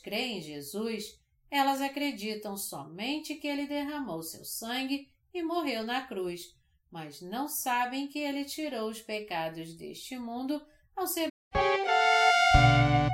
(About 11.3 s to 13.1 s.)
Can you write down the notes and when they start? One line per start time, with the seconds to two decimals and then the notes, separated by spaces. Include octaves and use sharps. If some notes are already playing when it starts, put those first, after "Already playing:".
11.55 F4 G4 G#4 C#5
11.89 A4 F5 F#5
12.54 A#1 B2 D3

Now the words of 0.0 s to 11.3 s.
creem em Jesus, elas acreditam somente que ele derramou seu sangue e morreu na cruz, mas não sabem que ele tirou os pecados deste mundo ao ser